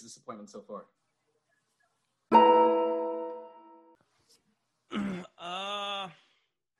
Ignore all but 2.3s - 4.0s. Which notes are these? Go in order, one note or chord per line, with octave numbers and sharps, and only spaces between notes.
E4 B4 A#5